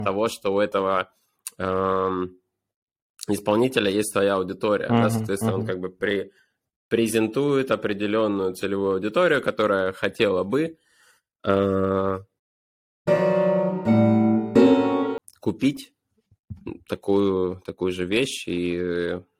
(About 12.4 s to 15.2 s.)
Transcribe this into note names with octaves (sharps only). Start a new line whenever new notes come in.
D#3 F3 F#3 F#4 B4 D5
A2 G3 F#5
C4 C#4 F#4 A4 A#4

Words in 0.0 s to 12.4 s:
того, что у этого эм, исполнителя есть своя аудитория, да, Мгм, соответственно, он мгм. как бы при, презентует определенную целевую аудиторию, которая хотела бы э,